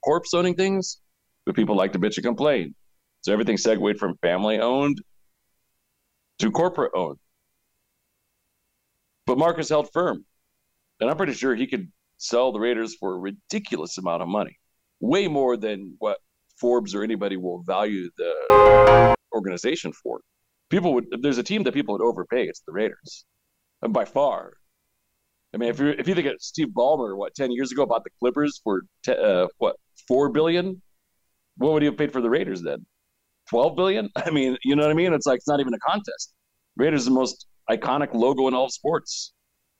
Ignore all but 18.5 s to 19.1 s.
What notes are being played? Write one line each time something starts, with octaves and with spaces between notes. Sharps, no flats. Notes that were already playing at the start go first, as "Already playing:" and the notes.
Already playing: G#4 C5
A#2
A#2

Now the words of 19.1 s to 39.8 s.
organization for. People would, if there's a team that people would overpay, it's the Raiders. And by far. I mean, if you if you think of Steve Ballmer, what ten years ago bought the Clippers for te- uh, what four billion, what would he have paid for the Raiders then? Twelve billion? I mean, you know what I mean? It's like it's not even a contest. Raiders is the most iconic logo in all sports,